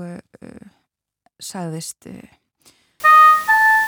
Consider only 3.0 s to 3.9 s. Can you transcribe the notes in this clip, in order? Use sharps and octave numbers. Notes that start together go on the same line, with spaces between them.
D#5
A5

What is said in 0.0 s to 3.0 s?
uh, sagðist uh,